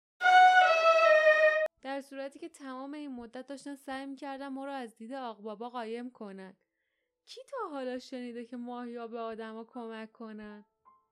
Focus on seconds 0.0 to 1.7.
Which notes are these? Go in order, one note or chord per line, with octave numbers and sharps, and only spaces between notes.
F#5
E5
D#5